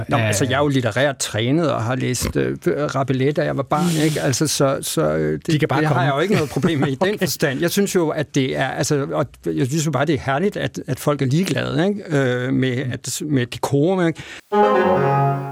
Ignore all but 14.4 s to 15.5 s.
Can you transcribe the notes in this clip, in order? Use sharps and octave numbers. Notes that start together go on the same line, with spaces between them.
G#3
C4
F#3
F#2
C#3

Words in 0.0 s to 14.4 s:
Nå, af- altså, jeg er jo litterært trænet og har læst øh, Rabelais, da jeg var barn, ikke? Altså, så, så øh, det, De kan bare det komme. har jeg jo ikke noget problem med i den forstand. Jeg synes jo, at det er, altså, og jeg synes jo bare, det er herligt, at, at folk er ligeglade, ikke? Øh, med, at, med dekorum, ikke?